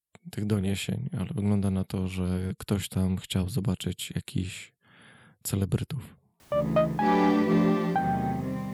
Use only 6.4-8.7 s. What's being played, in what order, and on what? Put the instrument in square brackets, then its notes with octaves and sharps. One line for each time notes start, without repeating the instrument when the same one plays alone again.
[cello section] D2 C#3 E3 [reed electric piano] D5
[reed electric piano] D#5
[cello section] F#3 A3 D4 G4 B4 [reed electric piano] G#5
[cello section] F3 A3 D4 G4
[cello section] E2 C3 D#3 F#3 A3 [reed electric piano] G5
[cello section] G3 C4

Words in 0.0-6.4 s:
tych doniesień, ale wygląda na to, że ktoś tam chciał zobaczyć jakichś celebrytów